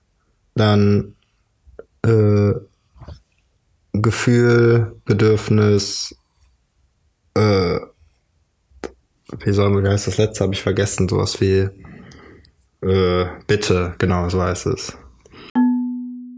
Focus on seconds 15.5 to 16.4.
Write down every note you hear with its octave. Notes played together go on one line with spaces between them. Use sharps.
B3